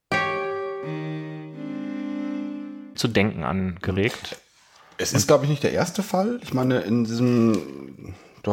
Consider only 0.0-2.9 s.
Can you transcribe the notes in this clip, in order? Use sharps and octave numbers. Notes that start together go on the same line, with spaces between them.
G4 C#5
D#3
G#3 C4 D4